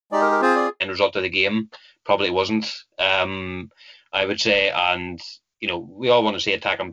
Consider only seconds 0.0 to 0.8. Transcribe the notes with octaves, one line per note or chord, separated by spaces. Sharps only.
G#3 D#4 G4 D5
A#4
A#4
C4 F4 G#4 C5
D5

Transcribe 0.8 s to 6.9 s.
end result of the game, probably wasn't. Um, I would say, and you know we all want to see attack and